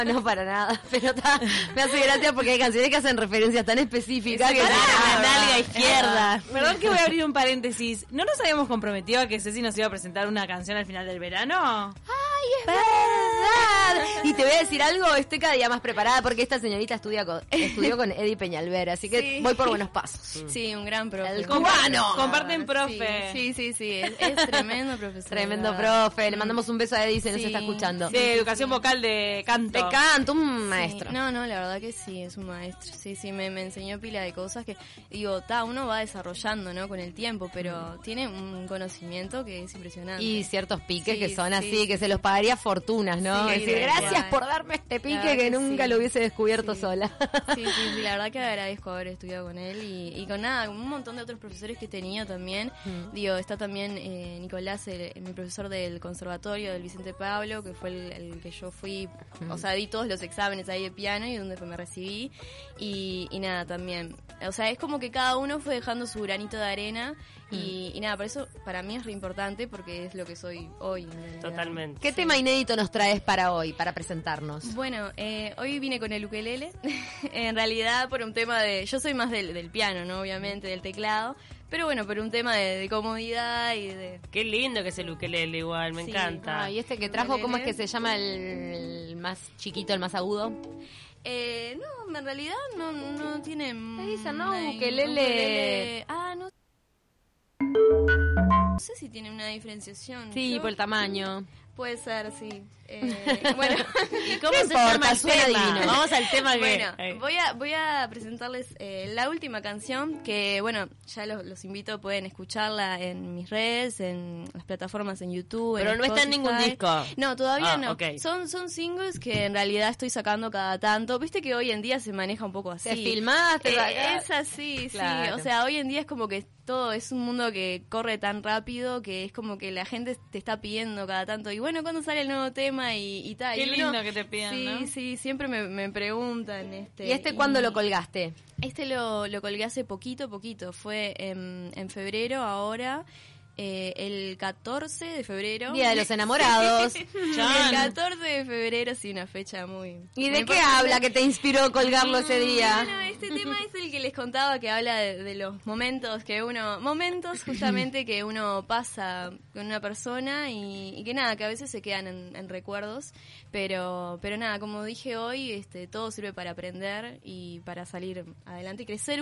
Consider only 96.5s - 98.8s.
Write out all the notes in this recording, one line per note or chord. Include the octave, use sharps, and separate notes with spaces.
C#4
A4
D#2
F#6
F#3
C6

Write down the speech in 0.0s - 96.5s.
no para nada. Pero está, me hace gracia porque hay canciones que hacen referencias tan específicas que Ah, la nalga izquierda. Perdón que voy a abrir un paréntesis. ¿No nos habíamos comprometido a que Ceci nos iba a presentar una canción al final del verano? ¡Ay, es verdad! Y te voy a decir algo, estoy cada día más preparada porque esta señorita estudia con- estudió con Eddie Peñalver, así que Sí. voy por buenos pasos. Sí, un gran profe. El cubano. Comparten profe. Sí, sí, sí, es, es tremendo profesor. Tremendo profe, le mandamos un beso a Eddie nos Sí. está escuchando. De educación vocal de canto. De canto, un maestro. No, no, la verdad que sí, es un maestro. Sí, sí, me, me enseñó pila de cosas que, digo, ta, uno va desarrollando, ¿no? Con el tiempo, pero tiene un conocimiento que es impresionante. Y ciertos piques Sí, que son sí. así, que se los pagaría fortunas, ¿no? Sí, Decir, gracias por darme este pique que, que nunca lo hubiese descubierto sola. Sí, sí, la verdad que agradezco haber estudiado con él y, y con nada, un montón de otros profesores que he tenido también. Digo, está también eh, Nicolás, el- mi profesor del conservatorio del Vicente Pablo, que fue el, el que yo fui, o sea, di todos los exámenes ahí de piano y donde me recibí. Y, y nada, también. O sea, es como que cada uno fue dejando su granito de arena y, y nada, por eso para mí es re importante porque es lo que soy hoy. Totalmente. ¿Qué tema inédito nos traes para hoy, para presentarnos? Bueno, eh, hoy vine con el ukelele. en realidad por un tema de... Yo soy más del, del piano, ¿no? Obviamente, del teclado. Pero bueno, por un tema de, comodidad y de... Qué lindo que es el ukelele igual, me encanta. Ah, y este que trajo, ¿cómo es que se llama el, más chiquito, el más agudo? Eh, no, en realidad no, no tiene... dice, ¿no? Ukelele... Ah, no